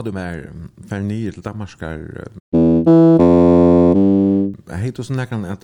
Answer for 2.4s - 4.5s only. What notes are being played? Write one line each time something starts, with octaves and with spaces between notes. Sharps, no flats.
E2
E3
F2
G2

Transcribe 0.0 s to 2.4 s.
du mer för ny till Danmarkar.